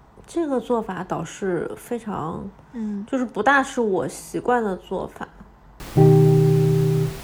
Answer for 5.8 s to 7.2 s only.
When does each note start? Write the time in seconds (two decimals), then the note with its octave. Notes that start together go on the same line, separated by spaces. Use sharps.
5.96 B2 D#3 G4